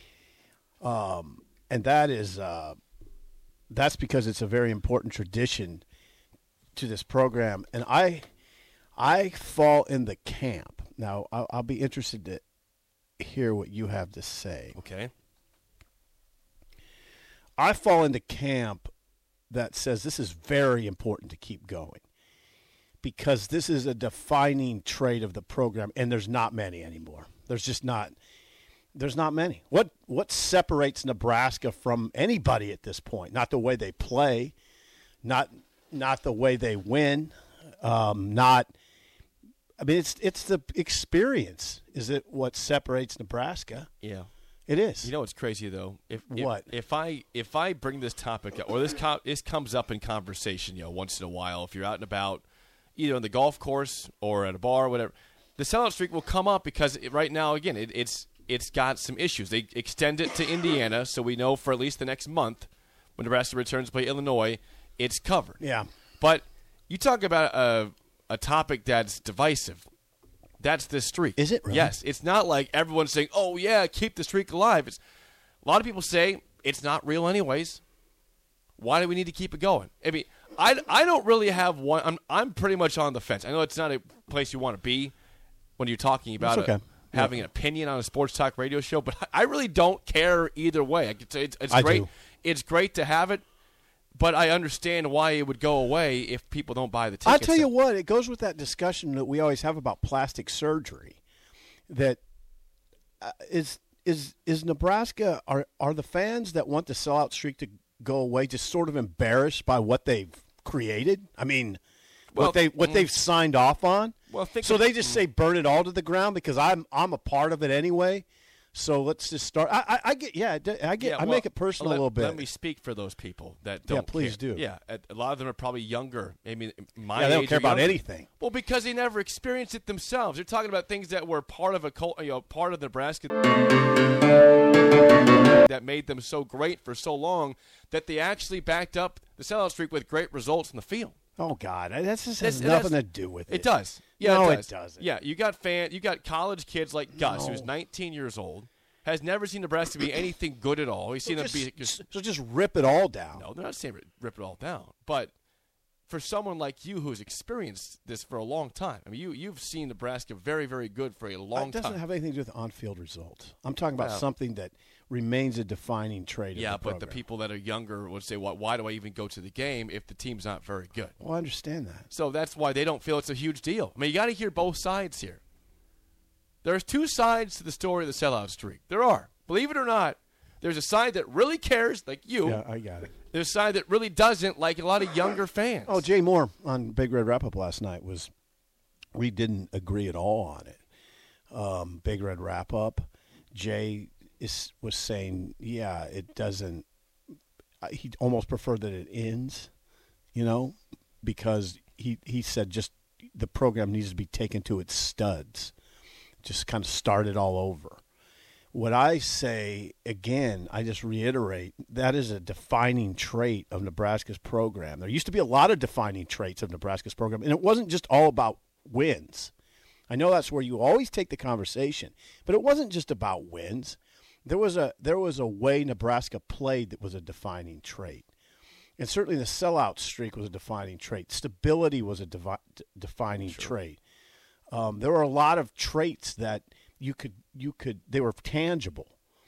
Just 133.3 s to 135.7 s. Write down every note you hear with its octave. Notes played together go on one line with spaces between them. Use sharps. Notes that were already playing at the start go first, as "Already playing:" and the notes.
Already playing: A3 D4 A4 C5
B2
C3
C3
D3 A3 D4 A4
E3
D3
B2
B2 A3 D4 F4 C5
D3